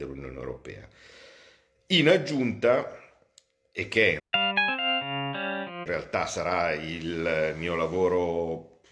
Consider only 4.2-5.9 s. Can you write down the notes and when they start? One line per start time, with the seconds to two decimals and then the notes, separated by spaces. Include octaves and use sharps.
4.34 G3 F5
4.57 G#5
4.68 C4
4.79 F5
5.01 C#3
5.34 G3 C#4
5.67 F3